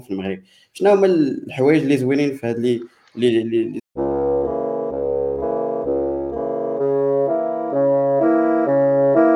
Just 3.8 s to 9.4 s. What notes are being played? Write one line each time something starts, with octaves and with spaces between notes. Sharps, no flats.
C#2
C#3 E3 A#3
C#2
C#3 E3 A#3
C#2
C#3 E3 A#3
C#3
E3 A#3 E4
C#3
E3 A#3 E4
C#3
E3 A#3 E4